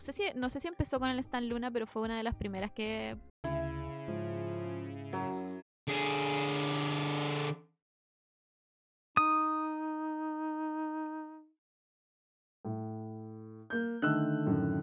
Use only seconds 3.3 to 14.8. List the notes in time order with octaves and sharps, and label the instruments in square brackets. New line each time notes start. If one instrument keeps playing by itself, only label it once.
[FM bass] D2 [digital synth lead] C#3 [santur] E4
[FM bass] G#2 [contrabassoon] F3
[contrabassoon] F#2 [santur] F#3
[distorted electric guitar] D3 G#4
[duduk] D#4 [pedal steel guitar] D#6
[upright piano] A2
A#3 G6
[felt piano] D3 D#3 A3 [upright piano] E6 F#6
[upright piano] F#2 A2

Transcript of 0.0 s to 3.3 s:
sé si no sé si empezó con el Stan Luna, pero fue una de las primeras que